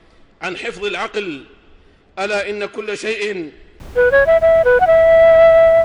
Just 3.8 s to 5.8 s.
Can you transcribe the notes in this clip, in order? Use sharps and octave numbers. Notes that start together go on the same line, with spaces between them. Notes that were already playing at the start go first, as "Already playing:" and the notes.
B4
C#5
E5
E5
B4
F#5
E5